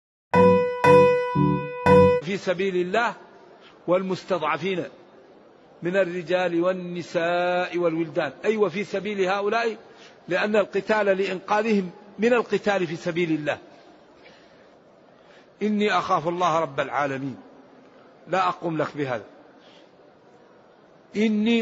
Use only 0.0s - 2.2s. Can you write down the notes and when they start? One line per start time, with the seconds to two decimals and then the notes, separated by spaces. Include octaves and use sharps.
0.33 A1 G2 F#3 C4 B4
0.84 G2 D3 F#3 B4
1.35 D2 D3 F#3
1.86 G1 F#2 D3 F#3 B4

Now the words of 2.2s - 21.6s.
في سبيل الله والمستضعفين من الرجال والنساء والولدان. أي وفي سبيل هؤلاء؟ لأن القتال لإنقاذهم من القتال في سبيل الله. إني أخاف الله رب العالمين. لا أقوم لك بهذا. إني